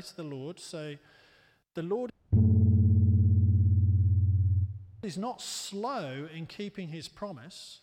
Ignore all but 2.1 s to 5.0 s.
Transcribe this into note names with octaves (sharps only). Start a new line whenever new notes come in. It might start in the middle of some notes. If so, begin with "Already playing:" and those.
F#2 A2 A3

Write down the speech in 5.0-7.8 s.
is not slow in keeping his promise,